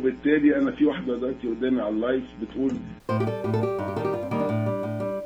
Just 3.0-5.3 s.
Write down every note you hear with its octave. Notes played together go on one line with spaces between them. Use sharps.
A2 C5
G4
G3 A4
A2 G4
A4
G3 G4
G2 D#4
G4
D#3 G3 A4
G4
G2 F4
C4
D#3 G3 A#3
D4
A2
G3
A2
G3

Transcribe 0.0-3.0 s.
وبالتالي أنا في واحدة دلوقتي قدامي على اللايف بتقول